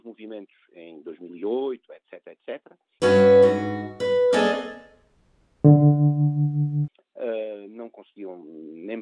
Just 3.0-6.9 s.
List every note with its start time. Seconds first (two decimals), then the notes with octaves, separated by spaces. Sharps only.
3.02 G2 C#4 F#4 B4
3.42 G#2 F#4
4.00 B4
4.33 A#3 C4 D4 G#4 A4 D#5
5.64 D3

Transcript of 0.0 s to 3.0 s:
movimentos em 2008, etc, etc.